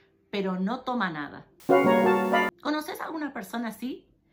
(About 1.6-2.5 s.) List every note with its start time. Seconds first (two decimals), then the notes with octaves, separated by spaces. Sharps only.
1.69 C#4 F#4 B4 F5
1.84 G3 A#3 C#5 A#5
2.04 F#4 A#4 A5
2.32 D5 D#5 F5 B5